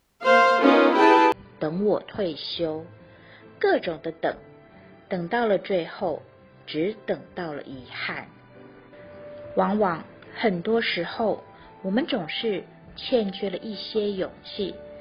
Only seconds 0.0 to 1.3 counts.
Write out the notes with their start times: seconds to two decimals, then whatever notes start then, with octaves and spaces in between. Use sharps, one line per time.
0.23 A#3 C5 F5
0.63 B3 C#4 D#4 F4 A#4
0.96 E4 G4 G#4 B4 G5 A5